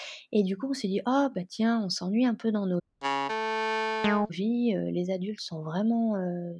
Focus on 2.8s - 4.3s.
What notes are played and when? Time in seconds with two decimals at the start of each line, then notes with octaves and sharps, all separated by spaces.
3.03 C#3
3.29 A3
4.04 G#3